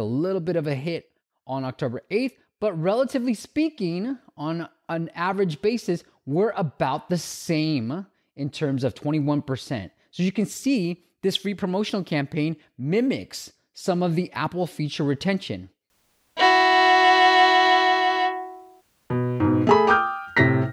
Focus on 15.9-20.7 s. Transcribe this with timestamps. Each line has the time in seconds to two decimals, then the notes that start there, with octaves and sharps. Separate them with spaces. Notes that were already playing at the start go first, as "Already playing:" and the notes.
16.38 E4 F#4
19.10 B2
19.40 G#2 B2
19.67 A3 G#4 B5
19.87 G5 D6 D#6 F6 G6
20.37 A2 C3 A#6 B6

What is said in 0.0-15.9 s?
a little bit of a hit on October 8th. But relatively speaking, on an average basis, we're about the same in terms of 21%. So you can see this free promotional campaign mimics some of the Apple feature retention.